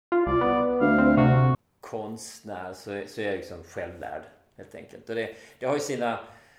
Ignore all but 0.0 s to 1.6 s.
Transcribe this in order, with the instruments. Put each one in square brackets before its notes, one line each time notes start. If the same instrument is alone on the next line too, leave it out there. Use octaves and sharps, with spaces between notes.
[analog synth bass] F4
[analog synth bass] C2 [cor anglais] D5
[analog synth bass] B3
[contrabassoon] D2 [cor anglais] F5
[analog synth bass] C4
[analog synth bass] C3 [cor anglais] F#4